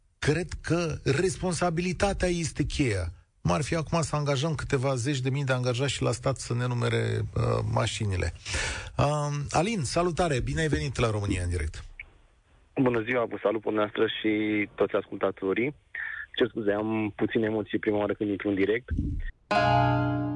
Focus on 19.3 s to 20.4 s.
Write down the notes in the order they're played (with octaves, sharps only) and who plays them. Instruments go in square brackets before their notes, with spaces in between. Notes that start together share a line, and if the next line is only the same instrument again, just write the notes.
[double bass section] B1 F#2 [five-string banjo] G#3 [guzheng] D4 F4 [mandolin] F5 G#5